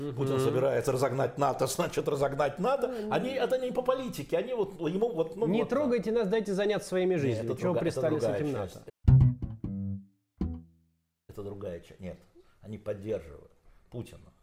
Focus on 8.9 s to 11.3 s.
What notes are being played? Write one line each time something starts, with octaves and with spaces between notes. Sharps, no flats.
C3
B2
A2
G2
E2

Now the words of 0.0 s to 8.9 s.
Угу. Путин собирается разогнать НАТО, значит разогнать НАТО. Они это не по политике, они вот ему вот. Ну, не вот, трогайте нас, дайте заняться своими жизнями. Нет, это, Чего друга, это другая с этим часть, НАТО?